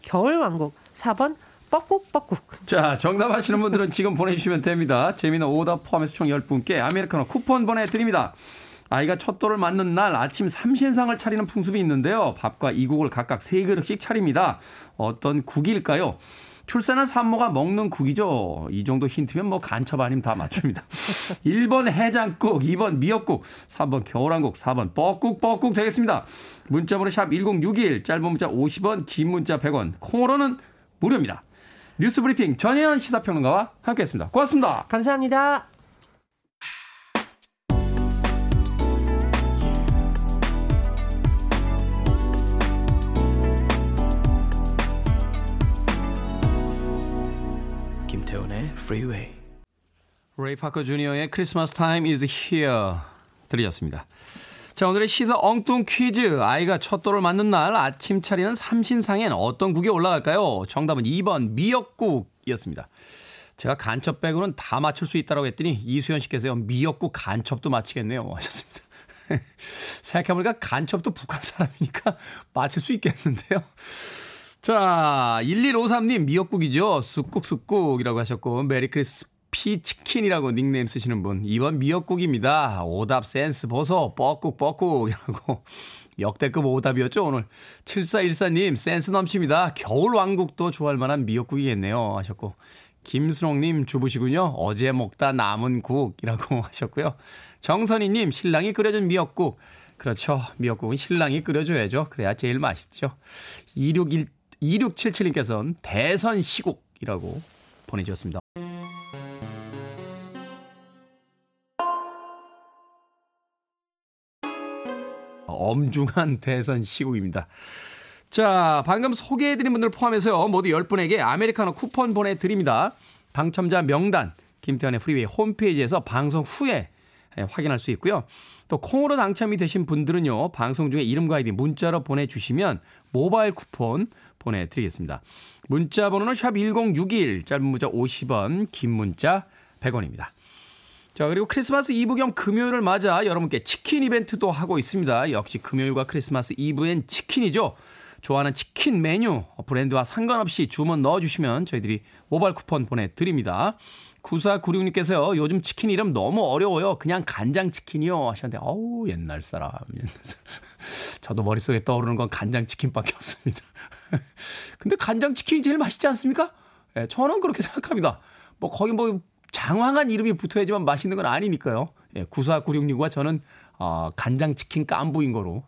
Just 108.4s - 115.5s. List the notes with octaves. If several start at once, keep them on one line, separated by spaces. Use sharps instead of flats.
F3
C#6
C#3
A2
C#3
F#3
C4
F4
D4 E4 G#4 C#5
B3 C5